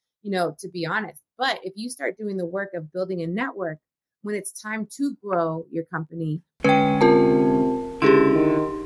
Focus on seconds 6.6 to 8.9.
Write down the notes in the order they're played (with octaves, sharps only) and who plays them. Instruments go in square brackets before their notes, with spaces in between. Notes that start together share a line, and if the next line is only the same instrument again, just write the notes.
[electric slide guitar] D3 G#3 C#4 [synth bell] B4 G5
[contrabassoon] C3 [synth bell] F4 A#4 A5
[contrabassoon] C#2 [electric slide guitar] D3 E4 [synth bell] G4 G#4 C6
[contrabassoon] D#3